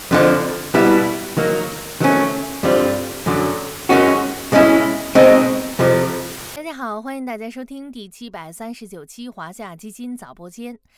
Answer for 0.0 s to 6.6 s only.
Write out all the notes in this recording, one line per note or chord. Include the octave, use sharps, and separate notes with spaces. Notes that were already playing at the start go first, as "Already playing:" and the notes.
F2 D3 F3
B2 G3 B3 E4
D#3 F#3 A#3
D#3 F#3 A3 C#4
G2 D3 G3 C4 F4
F#2 D3 F#3
F#2 D#3 G#3 C#4 F#4
B2 G#3 C#4 E4
B2 G#3 C4 D#4
F2 C3 F3